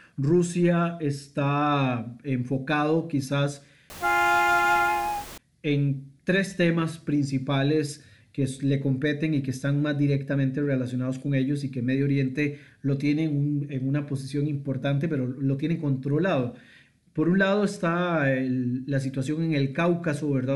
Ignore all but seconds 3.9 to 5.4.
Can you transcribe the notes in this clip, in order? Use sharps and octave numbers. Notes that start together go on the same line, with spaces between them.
F4 F5 G#5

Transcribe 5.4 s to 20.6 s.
en tres temas principales que le competen y que están más directamente relacionados con ellos y que Medio Oriente lo tiene en, una posición importante, pero lo tiene controlado. Por un lado está la situación en el Cáucaso, ¿verdad?